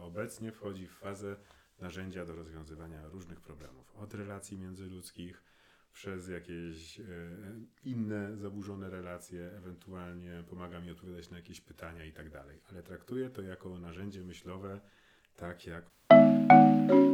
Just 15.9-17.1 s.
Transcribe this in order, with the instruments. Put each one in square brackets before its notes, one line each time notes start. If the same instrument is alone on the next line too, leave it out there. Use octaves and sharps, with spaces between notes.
[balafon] D#3 G#3 B3 D#4 [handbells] E5
[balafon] D#3 G#3 B3 D#4 [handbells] F#5
[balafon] C#4 F#4 C#5